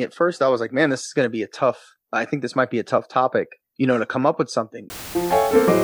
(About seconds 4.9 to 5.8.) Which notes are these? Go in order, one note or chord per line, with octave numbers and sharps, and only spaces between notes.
F3
A4 C#5 E5 F5 G5 G#5
A#3 C4 A4
A2 F#3 G#4 C5 D#5 D6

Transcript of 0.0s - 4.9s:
At first I was like, man, this is going to be a tough, I think this might be a tough topic, you know, to come up with something.